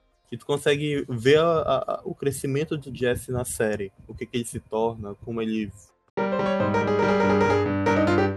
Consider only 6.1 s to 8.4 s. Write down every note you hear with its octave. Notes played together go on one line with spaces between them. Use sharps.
G3 A#4
C5
G3
C#5
G#2 C5
A#4
G3
G#4
G3 A#4
G#4
G2 A#4
G#4
G2 A#4
G#4
G2
G2 A#4
D#4
G2 F4
G4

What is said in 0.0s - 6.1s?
que tu consegue ver a, a, o crescimento do Jesse na série, o que, que ele se torna, como ele